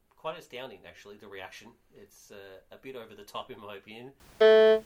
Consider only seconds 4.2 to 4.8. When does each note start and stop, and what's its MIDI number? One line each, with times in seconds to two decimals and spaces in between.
4.41 4.73 57